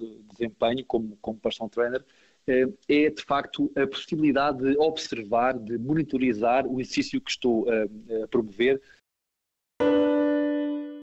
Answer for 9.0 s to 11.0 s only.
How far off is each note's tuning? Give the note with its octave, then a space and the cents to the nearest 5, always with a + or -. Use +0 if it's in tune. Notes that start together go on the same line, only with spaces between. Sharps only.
D4 +0 B4 +0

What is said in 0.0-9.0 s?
de, de desempenho, como, como personal trainer, é de facto a possibilidade de observar, de monitorizar o exercício que estou a promover